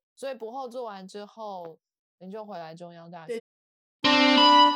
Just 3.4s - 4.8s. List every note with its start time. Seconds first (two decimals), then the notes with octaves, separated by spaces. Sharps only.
4.05 C4 D4
4.38 B5